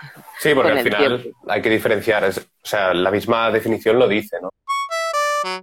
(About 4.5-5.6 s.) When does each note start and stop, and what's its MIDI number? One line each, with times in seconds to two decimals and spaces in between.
4.69 4.83 85
4.91 5.10 76
5.13 5.42 74
5.44 5.55 54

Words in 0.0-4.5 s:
Sí, porque al final hay que diferenciar. o sea, la misma definición lo dice, ¿no?